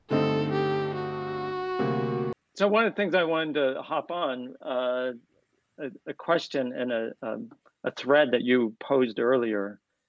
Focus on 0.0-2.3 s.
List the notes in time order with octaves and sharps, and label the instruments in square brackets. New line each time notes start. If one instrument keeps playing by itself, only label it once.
[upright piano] G2 D3 A3 C4 D#4 [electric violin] A4
[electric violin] G4
F#4
[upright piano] D2 C3 F#3 A#3